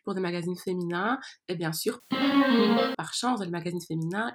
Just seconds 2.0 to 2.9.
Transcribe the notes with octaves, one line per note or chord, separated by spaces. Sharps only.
C4
C#4
C#4
C4
A#3
G#3
A#3
C4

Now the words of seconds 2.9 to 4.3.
par chance dans les magazines féminins